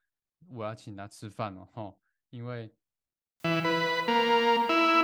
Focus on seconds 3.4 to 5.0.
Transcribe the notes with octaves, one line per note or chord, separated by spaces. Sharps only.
E3
B4
A#3
E4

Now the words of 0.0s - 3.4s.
我要请他吃饭哦，因为